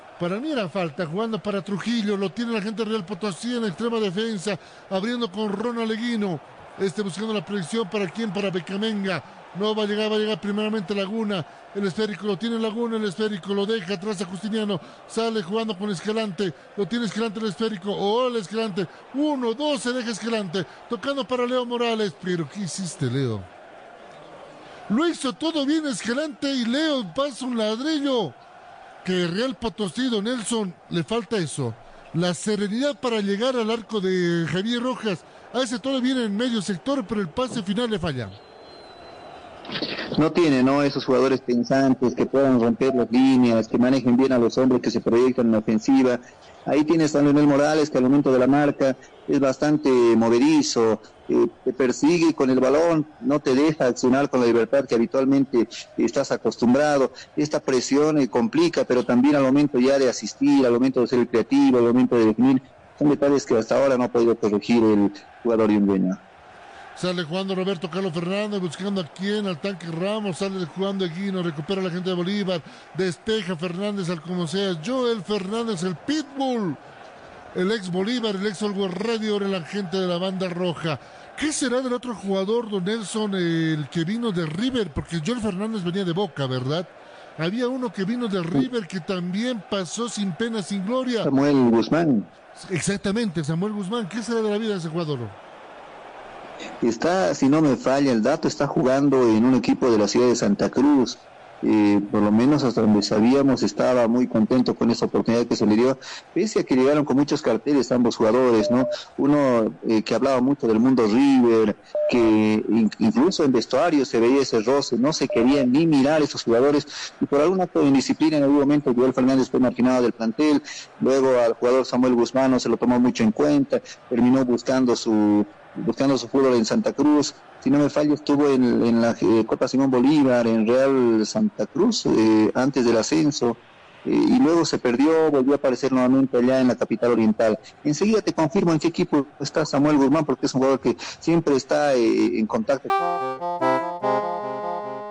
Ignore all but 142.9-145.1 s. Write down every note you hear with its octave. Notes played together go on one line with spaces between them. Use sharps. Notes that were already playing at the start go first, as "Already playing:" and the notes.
Already playing: G4
F3
C3
F3
C3 E4
F3
C3 G#3
F3
C3
F3
C3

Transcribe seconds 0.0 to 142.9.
Para mí era falta, jugando para Trujillo, lo tiene la gente Real Potosí en extrema defensa, abriendo con Ronald Leguino, este buscando la proyección para quién, para Becamenga, no va a llegar, va a llegar primeramente Laguna, el esférico lo tiene Laguna, el esférico lo deja atrás a Justiniano, sale jugando con Escalante, lo tiene Escalante el esférico, oh el Escalante, uno, dos, se deja Escalante, tocando para Leo Morales, pero ¿qué hiciste Leo? Lo hizo todo bien Escalante y Leo pasa un ladrillo. que Real Potosí, Nelson, le falta eso. La serenidad para llegar al arco de Javier Rojas. A ese todo viene en medio sector, pero el pase final le falla. No tiene no esos jugadores pensantes que puedan romper las líneas, que manejen bien a los hombres que se proyectan en la ofensiva. Ahí tienes a Leonel Morales que al momento de la marca es bastante movedizo, eh, te persigue con el balón, no te deja accionar con la libertad que habitualmente estás acostumbrado. Esta presión eh, complica, pero también al momento ya de asistir, al momento de ser creativo, al momento de definir, son detalles que hasta ahora no ha podido corregir el jugador yungueño. Sale jugando Roberto Carlos Fernández, buscando a quién, al tanque Ramos, sale jugando Eguino, recupera la gente de Bolívar, despeja Fernández al como sea, Joel Fernández, el Pitbull, el ex Bolívar, el ex Olgo Radio, el agente de la banda roja. ¿Qué será del otro jugador, don Nelson, el que vino de River? Porque Joel Fernández venía de Boca, ¿verdad? Había uno que vino de River que también pasó sin pena, sin gloria. Samuel Guzmán. Exactamente, Samuel Guzmán. ¿Qué será de la vida de ese jugador? Está, si no me falla el dato, está jugando en un equipo de la ciudad de Santa Cruz. Eh, por lo menos hasta donde sabíamos estaba muy contento con esa oportunidad que se le dio, pese a que llegaron con muchos carteles ambos jugadores, ¿no? Uno eh, que hablaba mucho del mundo River, que in- incluso en vestuario se veía ese roce, no se querían ni mirar esos jugadores, y por de indisciplina en algún momento Joel Fernández fue marginado del plantel, luego al jugador Samuel Guzmán no se lo tomó mucho en cuenta, terminó buscando su buscando su fútbol en Santa Cruz. Si no me fallo, estuvo en, la eh, Copa Simón Bolívar, en Real Santa Cruz, eh, antes del ascenso. eh, y luego se perdió, volvió a aparecer nuevamente allá en la capital oriental. Enseguida te confirmo en qué equipo está Samuel Guzmán, porque es un jugador que siempre está eh, en contacto